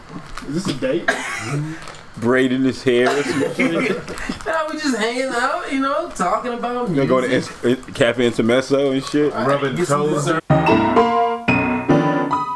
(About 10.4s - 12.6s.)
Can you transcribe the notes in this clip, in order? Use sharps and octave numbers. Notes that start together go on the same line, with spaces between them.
D#2 E3 C#4 D#5
B1 G2 A3 E4 A#5 E7
A#3 F5 B5 C6
B1 F#2 D#7
D3 D#3 F3 B3 C#4 D4
B5 D#6